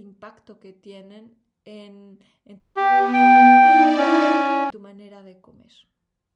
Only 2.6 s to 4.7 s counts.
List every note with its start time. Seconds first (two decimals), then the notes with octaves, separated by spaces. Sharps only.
2.77 B3 G4
3.13 G5
3.53 D#4 E4 D5
3.98 C#4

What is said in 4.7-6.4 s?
tu manera de comer.